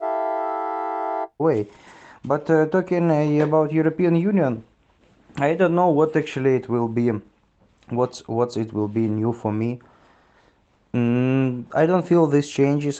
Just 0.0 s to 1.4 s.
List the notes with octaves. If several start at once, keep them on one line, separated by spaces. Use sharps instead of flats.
E4 G4 A4 E5 F5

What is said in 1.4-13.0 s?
way. But uh, talking uh, about European Union, I don't know what actually it will be, what's what it will be new for me. Mm, I don't feel these changes.